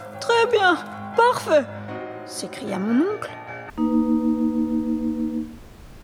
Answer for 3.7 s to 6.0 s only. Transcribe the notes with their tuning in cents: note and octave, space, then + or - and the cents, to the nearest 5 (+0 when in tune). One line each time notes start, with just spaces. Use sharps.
A#3 +0 D#4 +0 B4 +0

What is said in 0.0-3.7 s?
très bien, parfait s'écria mon oncle.